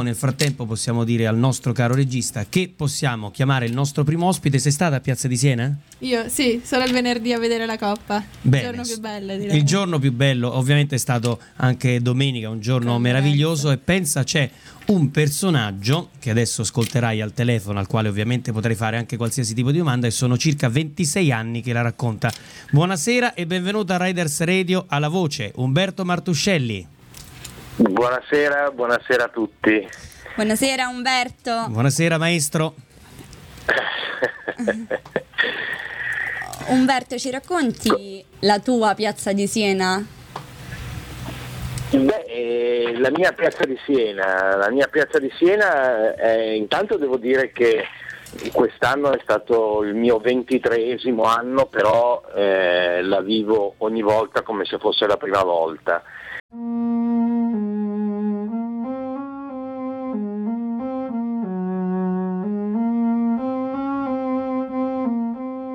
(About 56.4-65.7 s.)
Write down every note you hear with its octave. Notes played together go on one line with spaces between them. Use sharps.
A#3
G#3
A#3
C4
C#4
C4
G#3
A#3
C4
A#3
F#3
G#3
A#3
C4
C#4
C4
C4
A#3
C4